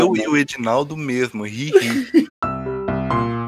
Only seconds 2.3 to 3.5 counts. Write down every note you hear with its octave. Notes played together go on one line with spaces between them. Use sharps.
C2 E6
G3
C2
A#2 C6